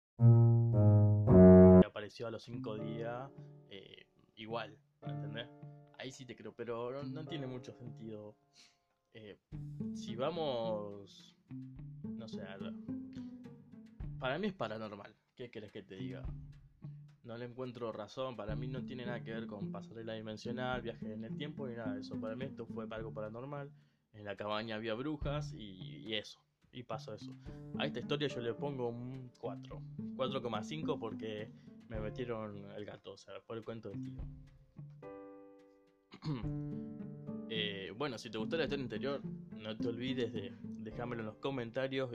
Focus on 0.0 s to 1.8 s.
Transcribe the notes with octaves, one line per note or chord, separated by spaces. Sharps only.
A#2
G#2
F#2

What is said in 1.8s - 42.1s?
apareció a los cinco días eh, igual, ¿entendés? Ahí sí te creo, pero no, tiene mucho sentido. Eh, si vamos, no sé, para mí es paranormal. ¿Qué querés que te diga? No le encuentro razón, para mí no tiene nada que ver con pasarela dimensional, viaje en el tiempo ni nada de eso. Para mí esto fue algo paranormal. En la cabaña había brujas y eso y pasó eso. A esta historia yo le pongo un 4, 4,5 porque me metieron el gato, o sea, por el cuento del tío. Eh, bueno, si te gustó la historia anterior, no te olvides de dejármelo en los comentarios